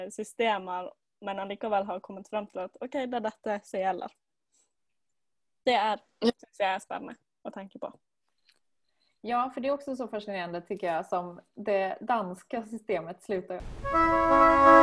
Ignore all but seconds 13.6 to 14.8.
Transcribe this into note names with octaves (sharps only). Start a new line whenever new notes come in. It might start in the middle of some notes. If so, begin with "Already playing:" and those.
C#5
E4 E5
C#5
C#4 C#5
E5
C#5
E4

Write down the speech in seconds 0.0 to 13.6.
systemer, men allikevel har kommet frem til at OK, det er dette som gjelder. Det er, syns jeg er spennende å tenke på. Ja, för det är också så fascinerande tycker jag som det danska systemet slutar ju